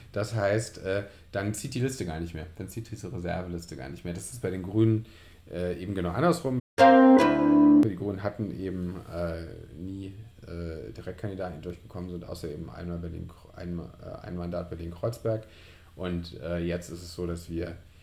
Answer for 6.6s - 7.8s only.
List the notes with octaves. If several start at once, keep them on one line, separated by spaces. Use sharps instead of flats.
A#3 C4 F5
D2 E4 B4